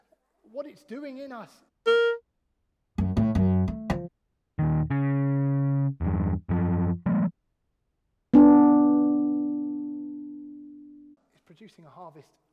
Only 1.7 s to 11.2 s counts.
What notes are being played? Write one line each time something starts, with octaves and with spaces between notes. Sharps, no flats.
A#4
F#2
A2
F#2
A3
F3
D#1 D#3
C#3
E2 G2
F#2 F3
F3 G3 G#3 A#3
B3 D4